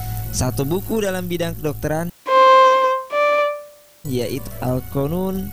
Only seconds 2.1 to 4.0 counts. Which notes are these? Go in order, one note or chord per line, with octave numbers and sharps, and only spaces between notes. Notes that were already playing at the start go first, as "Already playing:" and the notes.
C5
D5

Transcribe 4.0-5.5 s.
yaitu Al-Qanun